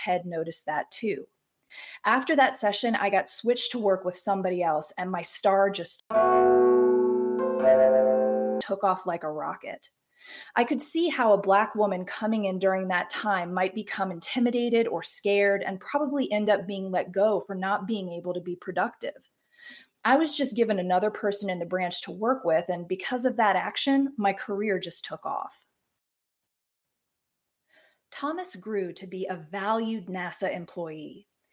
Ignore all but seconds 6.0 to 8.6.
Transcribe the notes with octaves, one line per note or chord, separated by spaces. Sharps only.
B2 A3
C5
A2 C3